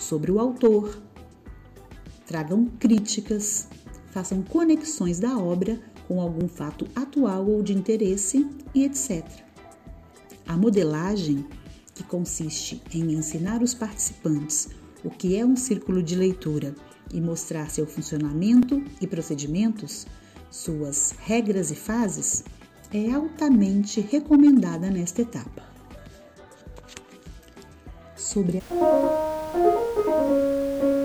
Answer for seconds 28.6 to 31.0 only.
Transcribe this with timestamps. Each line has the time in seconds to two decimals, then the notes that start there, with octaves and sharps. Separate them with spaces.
28.70 F4
28.81 D#4
28.91 C#4
29.03 D#4
29.54 F4
29.64 G#4
29.75 A#4
29.96 G#4
30.07 D#4
30.17 C#4
30.28 C#4
30.80 C#4